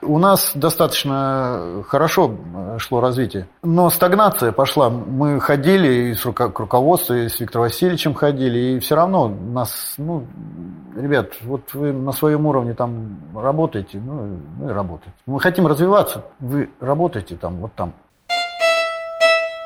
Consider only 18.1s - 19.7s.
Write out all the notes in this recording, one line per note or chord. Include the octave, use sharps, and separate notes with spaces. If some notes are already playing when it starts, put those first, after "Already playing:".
F5
E5
E5